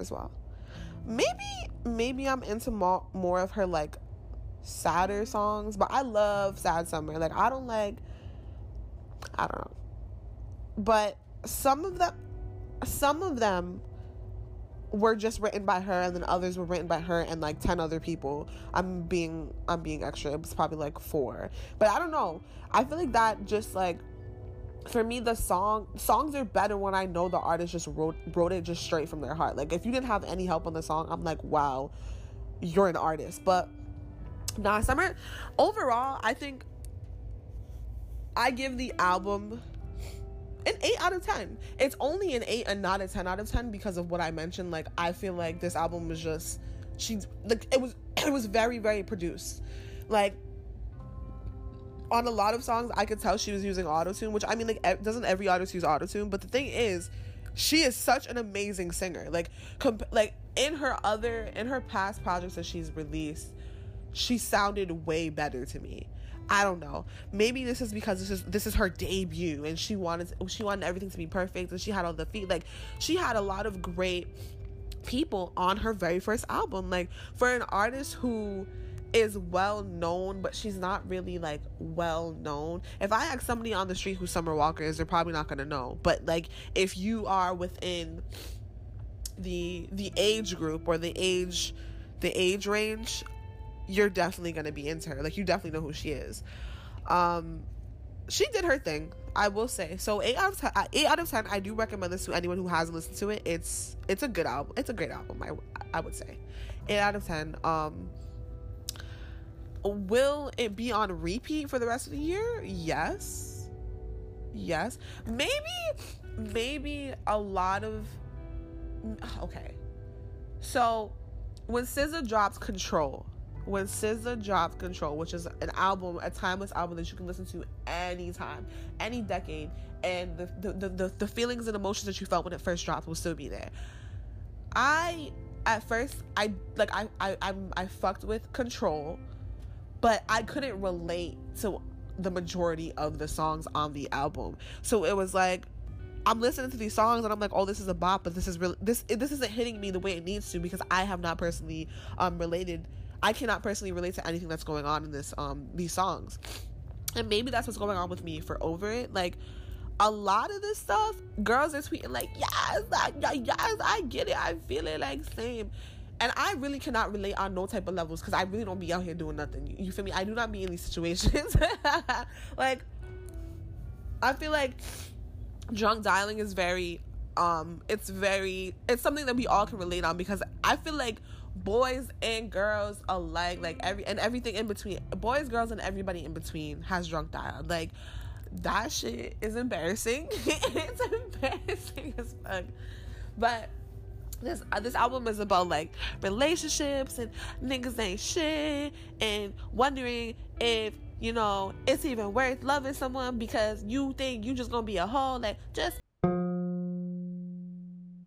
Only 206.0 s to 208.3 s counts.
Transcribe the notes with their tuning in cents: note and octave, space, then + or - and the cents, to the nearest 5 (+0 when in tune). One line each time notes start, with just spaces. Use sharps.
F3 +35